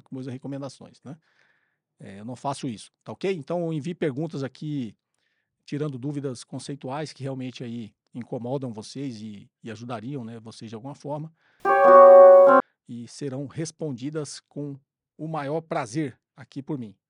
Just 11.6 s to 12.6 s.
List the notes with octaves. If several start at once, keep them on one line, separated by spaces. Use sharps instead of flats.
G4 C#5
B3 F#4
C4 C#4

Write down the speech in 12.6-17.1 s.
e serão respondidas com o maior prazer aqui por mim.